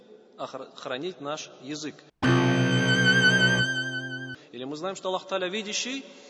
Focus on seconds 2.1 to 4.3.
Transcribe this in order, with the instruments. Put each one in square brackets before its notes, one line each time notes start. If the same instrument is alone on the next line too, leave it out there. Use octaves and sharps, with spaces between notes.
[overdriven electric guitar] B1 [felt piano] C3 F4 [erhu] G6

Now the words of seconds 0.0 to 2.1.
Охранить наш язык.